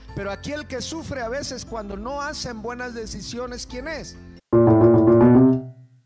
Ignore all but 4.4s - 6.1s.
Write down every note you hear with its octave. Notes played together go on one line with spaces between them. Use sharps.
A#2
A2
A#2
A2
A#2
B2
C3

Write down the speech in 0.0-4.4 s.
Pero aquí el que sufre a veces cuando no hacen buenas decisiones, ¿quién es?